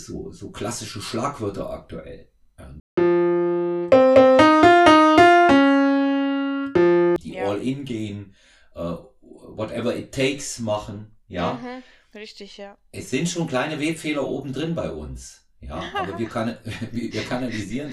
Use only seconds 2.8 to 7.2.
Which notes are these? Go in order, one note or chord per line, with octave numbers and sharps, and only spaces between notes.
F3
C4
C4
D#4
F4
D#4
F4
C#4
F3